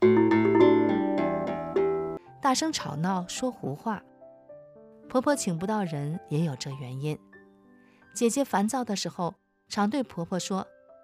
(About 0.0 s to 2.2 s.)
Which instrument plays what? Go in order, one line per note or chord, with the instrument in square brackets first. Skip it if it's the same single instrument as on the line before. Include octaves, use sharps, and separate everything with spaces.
[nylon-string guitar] A2 [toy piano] F#4
[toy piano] E4
[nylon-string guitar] A2 [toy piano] E4
[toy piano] G4
E4
[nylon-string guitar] D4 [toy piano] F#4
[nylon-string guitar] G3
E2
E2
[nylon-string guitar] E2 [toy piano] G4